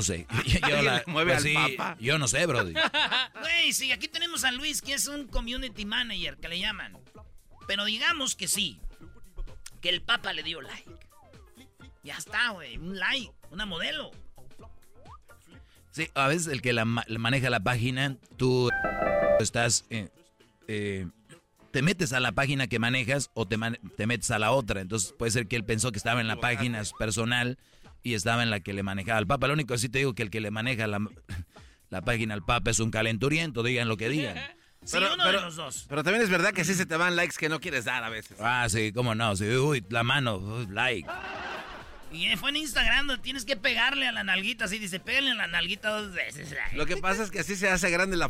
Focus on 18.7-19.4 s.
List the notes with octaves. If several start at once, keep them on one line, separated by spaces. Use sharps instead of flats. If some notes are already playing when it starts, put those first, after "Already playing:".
Already playing: G5
E5
D5 E5
D5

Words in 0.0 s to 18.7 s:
sé. Yo, la, mueve pues al Papa? Yo no sé, Brody. Güey, sí, aquí tenemos a Luis, que es un community manager, que le llaman. Pero digamos que sí, que el Papa le dio like. Ya está, güey, un like, una modelo. Sí, a veces el que la, maneja la página, tú